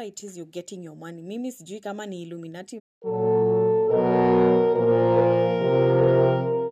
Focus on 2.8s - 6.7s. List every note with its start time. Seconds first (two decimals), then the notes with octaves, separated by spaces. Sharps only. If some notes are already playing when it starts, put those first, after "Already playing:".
3.04 A#2 F#3 A4
3.90 B2 F#3 A#4
4.75 A#2 F3 A#4
5.18 A#4
5.61 C3 F3
6.04 A#4